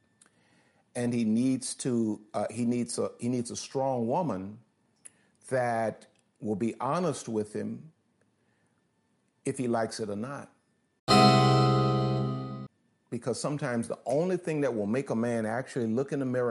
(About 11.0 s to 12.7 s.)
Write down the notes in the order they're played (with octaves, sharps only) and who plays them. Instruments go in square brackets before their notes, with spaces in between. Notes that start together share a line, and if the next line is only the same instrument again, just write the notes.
[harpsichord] C2 C3 G#3 G#4 E5 F#5